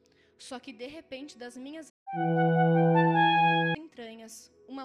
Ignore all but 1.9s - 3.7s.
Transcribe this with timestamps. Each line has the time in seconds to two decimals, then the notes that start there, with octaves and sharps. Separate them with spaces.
2.07 G5
2.16 E3 F#5
2.35 F#5
2.56 F#5
2.74 G5
2.94 A5
3.13 G#5
3.33 E3